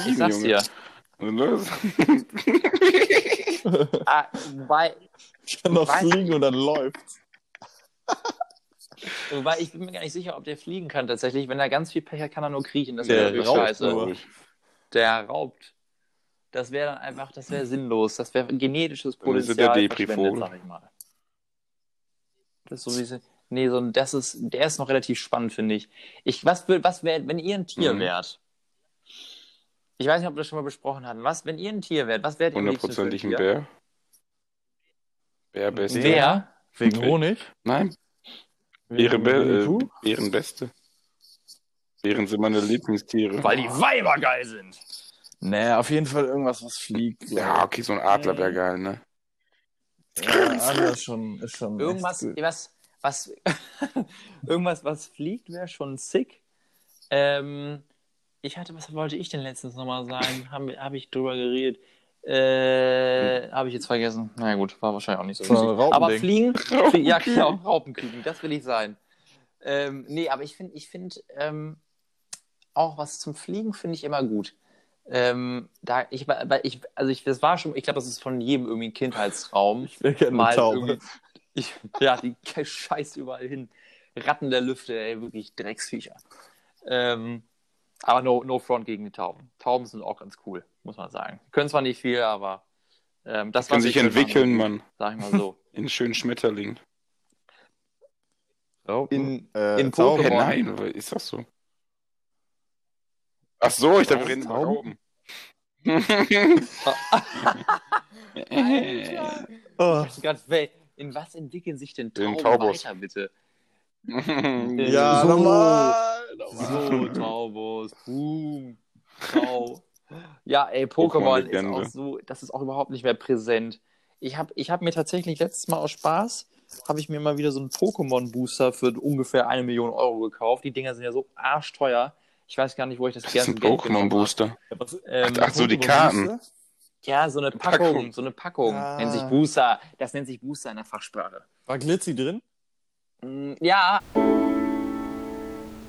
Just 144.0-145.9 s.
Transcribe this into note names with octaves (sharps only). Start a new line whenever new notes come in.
A3 C#4 D#4 E4 G4 A4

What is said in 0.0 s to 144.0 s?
fliegen, sag's Junge. dir. Ah, wobei, Kann noch Weiß- fliegen und dann läuft's. wobei, ich bin mir gar nicht sicher, ob der fliegen kann tatsächlich. Wenn er ganz viel Pech hat, kann er nur kriechen. Das Der wäre raubt scheiße. nur. Der raubt. Das wäre dann einfach, das wäre sinnlos. Das wäre genetisches Dann ist er Potenzial der Depri-Vogel. verschwendet, sag ich mal. Das ist so wie sie, nee, so ein, das ist, der ist noch relativ spannend, finde ich. Ich, was will, was wäre, wenn ihr ein Tier Mhm. wärt? Ich weiß nicht, ob wir das schon mal besprochen hatten. Was, wenn ihr ein Tier wärt, was wärt ihr Hundertprozentig ein? Bär. Bär beste. Wer? Wegen. Honig? Nein, Wegen Winnie äh, Pooh? Bären beste. Bären sind meine Lieblingstiere. Weil die Weiber geil sind. Nee, auf jeden Fall irgendwas, was fliegt. Ja, okay, so ein Adler wäre geil, ne? Ja, Adler ist schon, ist schon Irgendwas, was, was, irgendwas, was fliegt, wäre schon sick. Ähm, ich hatte, was wollte ich denn letztens nochmal sagen? Habe hab ich drüber geredet. Äh, habe ich jetzt vergessen. Na gut, war wahrscheinlich auch nicht so wichtig. Raupending. Aber fliegen, flie ja genau, Raupenküken, das will ich sein. Ähm, nee, aber ich finde, ich finde, ähm, auch was zum Fliegen finde ich immer gut. Ähm, da, ich, ich, also ich, das war schon, ich glaube, das ist von jedem irgendwie ein Kindheitstraum. Ich will gerne mal Taube. Ich, ja, die scheiß überall hin. Ratten der Lüfte, ey, wirklich Drecksviecher. Ähm, aber no, no front gegen die Tauben. Tauben sind auch ganz cool, muss man sagen. Die können zwar nicht viel, aber ähm, das was sich ich entwickeln, machen, Mann. Sag ich mal so. In schönen Schmetterling. In, Äh, in Pokémon. nein, ist das so? Ach so, ich dachte, wir reden über Tauben? Alter. Oh. Ich grad, wel- in was entwickeln sich denn Tauben Taubos. weiter, bitte? Ja, so, normal. So, Taubos. Boom. Tau. Ja, ey, Pokémon ist auch so, das ist auch überhaupt nicht mehr präsent. Ich habe ich hab mir tatsächlich letztes Mal aus Spaß, habe ich mir mal wieder so einen Pokémon-Booster für ungefähr eine Million Euro gekauft. Die Dinger sind ja so arschteuer. Ich weiß gar nicht, wo ich das Das ist ganze ein Geld. Pokémon-Booster. Ähm, Ach so, die Karten. Ja, so eine Packung, Packung. so eine Packung. Ah. Nennt sich Booster. Das nennt sich Booster in der Fachsprache. War Glitzy drin? Mm, Ja,